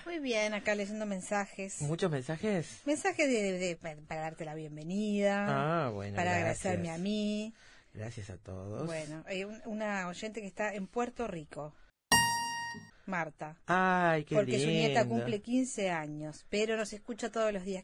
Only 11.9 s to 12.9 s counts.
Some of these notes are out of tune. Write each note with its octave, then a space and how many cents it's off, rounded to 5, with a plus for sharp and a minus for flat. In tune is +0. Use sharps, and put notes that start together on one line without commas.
A#5 +5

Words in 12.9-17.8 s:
Marta. Ay, qué porque su nieta cumple 15 años, pero nos escucha todos los días.